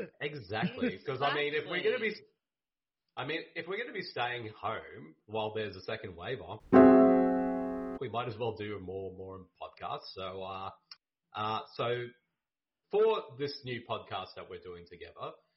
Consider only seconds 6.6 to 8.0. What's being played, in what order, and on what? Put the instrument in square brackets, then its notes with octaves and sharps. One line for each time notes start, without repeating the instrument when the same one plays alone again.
[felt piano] F#3 C4 F#4 G#4 E5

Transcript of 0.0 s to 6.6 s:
exactly because I mean, if we're going to be, I mean, if we're going to be staying home while there's a second wave on,